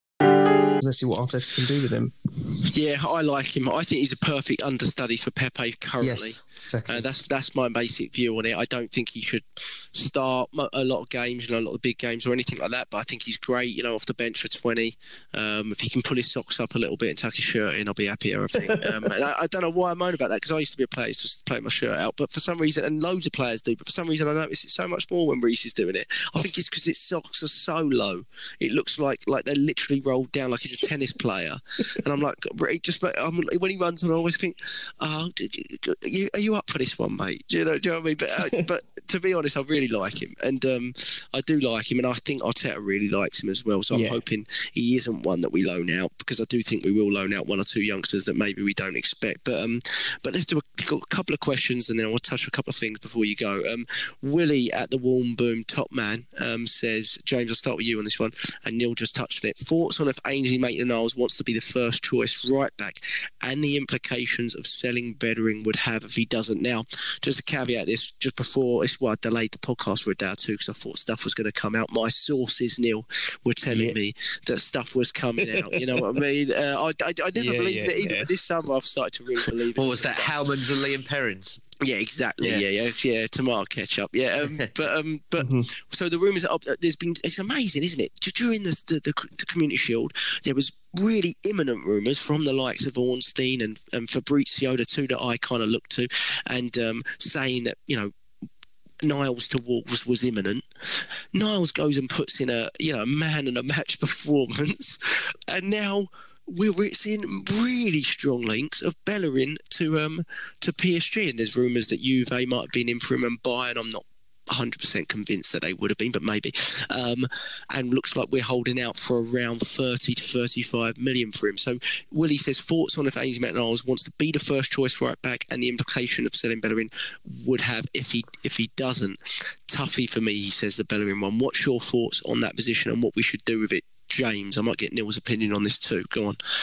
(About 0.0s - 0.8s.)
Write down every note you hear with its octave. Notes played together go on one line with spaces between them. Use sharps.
D3 G3 G4
G#4